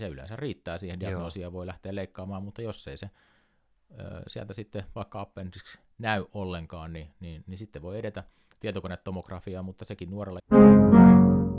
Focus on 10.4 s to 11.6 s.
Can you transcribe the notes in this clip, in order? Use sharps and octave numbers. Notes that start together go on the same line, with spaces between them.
G#1 F#2 C#3 G#3 C4
F#3 A#3